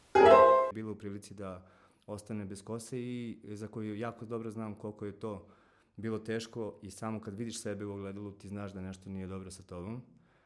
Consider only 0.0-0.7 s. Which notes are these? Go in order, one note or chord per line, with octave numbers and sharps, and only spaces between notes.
G#4
A#4
E5
C5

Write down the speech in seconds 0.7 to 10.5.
bila u prilici da ostane bez kose i za koju jako dobro znam koliko je to bilo teško i samo kad vidiš sebe u ogledalu ti znaš da nešto nije dobro sa tobom.